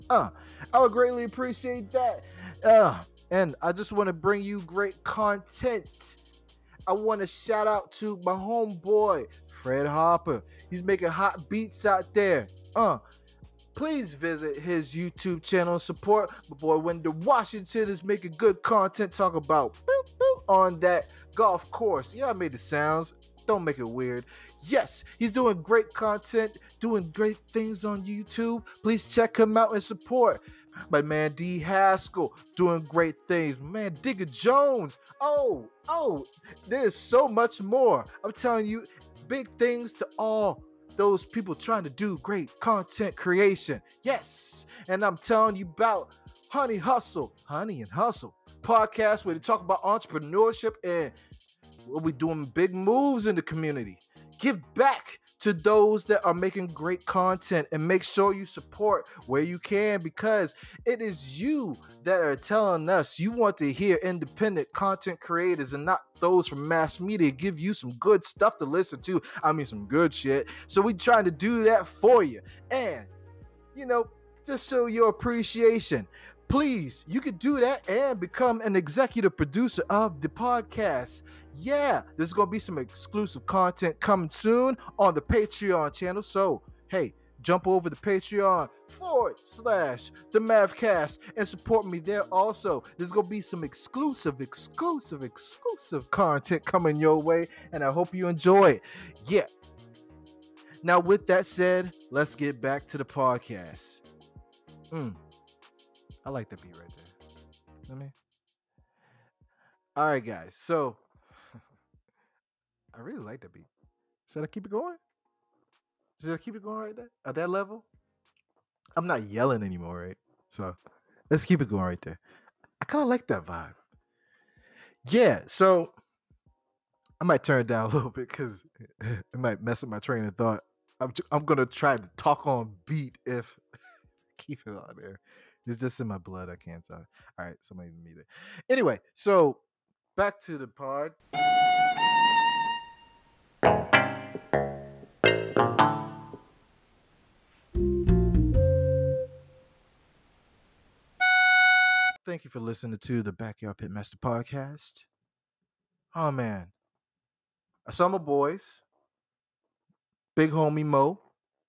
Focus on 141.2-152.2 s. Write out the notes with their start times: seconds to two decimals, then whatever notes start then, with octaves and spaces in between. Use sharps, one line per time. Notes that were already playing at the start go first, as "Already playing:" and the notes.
141.35 F#5
142.00 A#5
143.63 B1 E2 G#2
143.93 G#2 C3 C#4 E4 C5 D5
144.53 C#2
145.24 A1 C5 A#5
145.57 G#1 A#2
145.79 A2 D3 E3
147.75 C2 G3 F4
148.07 A#1 F3 F#4
148.34 A#1 D#4
148.54 F2 C#3 C5
151.21 F#5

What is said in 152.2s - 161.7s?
Thank you for listening to the Backyard Pitmaster podcast. Oh man, I saw my boys. Big homie Mo.